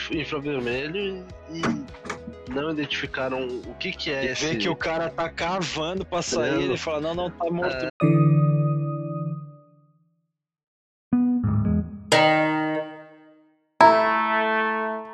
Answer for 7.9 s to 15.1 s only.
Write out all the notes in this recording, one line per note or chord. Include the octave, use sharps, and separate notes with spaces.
D3 E3 D5 D#6
B3
D1 G#2
E2 G#3
D#3
A3 E4 A#5